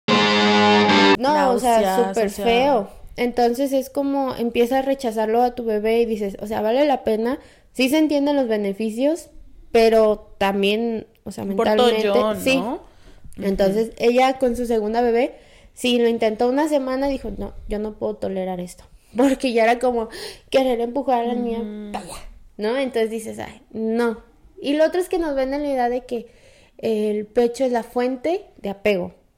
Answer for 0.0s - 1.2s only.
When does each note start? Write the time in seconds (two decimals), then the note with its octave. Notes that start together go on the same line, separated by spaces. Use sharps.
0.09 G#3 C5
0.89 G2 G3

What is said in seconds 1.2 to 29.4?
No, o sea, náuseas, súper o sea, feo. Entonces es como empiezas a rechazarlo a tu bebé y dices, o sea, vale la pena. Sí se entienden los beneficios, pero también, o sea, Por mentalmente. todo yo, ¿no? Sí. Entonces ella con su segunda bebé, sí, lo intentó una semana, dijo, no, yo no puedo tolerar esto. Porque ya era como querer empujar a la niña para allá, ¿no? Entonces dices, ay, no. Y lo otro es que nos ven en la idea de que el pecho es la fuente de apego.